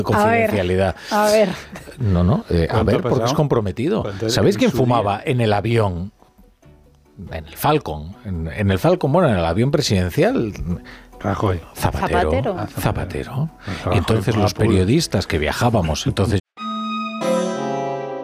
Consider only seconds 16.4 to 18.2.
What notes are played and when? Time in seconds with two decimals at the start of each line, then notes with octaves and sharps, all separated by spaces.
16.58 A3 D#6
17.21 F#3 C4 E4
17.55 C#3 G4